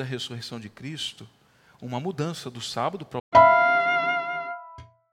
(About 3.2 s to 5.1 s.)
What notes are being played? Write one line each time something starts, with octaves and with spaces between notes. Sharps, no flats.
E5 F5 B5